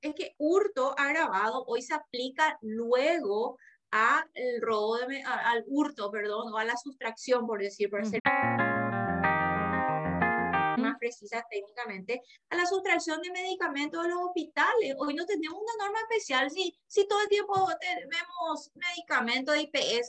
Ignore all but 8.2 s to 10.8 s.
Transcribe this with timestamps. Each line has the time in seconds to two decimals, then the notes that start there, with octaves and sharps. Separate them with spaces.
8.26 C4 C#4
8.43 A#2
8.59 G#3 C#4 F4
8.75 A#2
8.92 G3
9.08 F2
9.24 D#3 D#4 G4
9.40 F2
9.56 G#3
9.73 C4
9.88 D#3
10.05 F2
10.21 A#3 F4 G#4
10.38 F2
10.53 D#3 D#4 G4